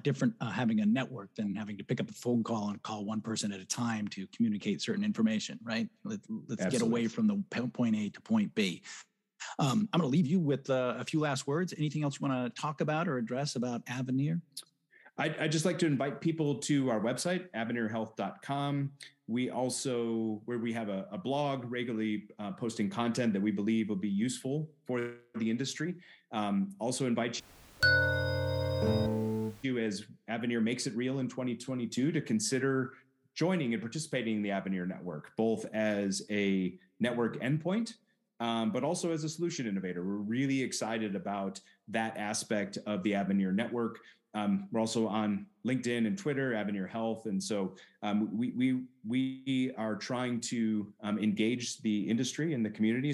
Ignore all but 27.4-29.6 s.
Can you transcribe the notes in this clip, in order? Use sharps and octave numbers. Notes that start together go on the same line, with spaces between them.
F#2 C3 D4 A#4 C5 D#5 F#6
A2 A3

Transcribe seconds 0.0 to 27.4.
different uh, having a network than having to pick up a phone call and call one person at a time to communicate certain information. Right. Let, us get away from the point A to point B. Um, I'm going to leave you with uh, a few last words. Anything else you want to talk about or address about Avaneer? I'd, I'd, just like to invite people to our website, avaneerhealth.com. We also, where we have a, a blog regularly uh, posting content that we believe will be useful for the industry. Um, also, invite